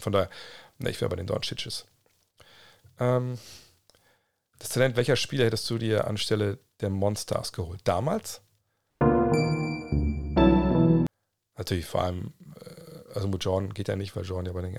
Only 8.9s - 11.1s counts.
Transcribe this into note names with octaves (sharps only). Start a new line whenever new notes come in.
D2 A#2 A#3 B3 F4
D#3 D7
D2
C2 D3 E3 F#3 E4 A5
B2 E3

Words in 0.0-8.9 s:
Von daher, ne, ich wäre bei den Doncic's. Ähm, das Talent, welcher Spieler hättest du dir anstelle der Monsters geholt? Damals?